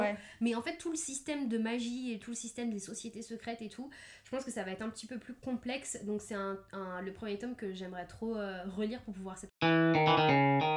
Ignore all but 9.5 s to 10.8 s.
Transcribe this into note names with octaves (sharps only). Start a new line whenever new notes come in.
E3
D#3
E3
D#3
C#3
D#3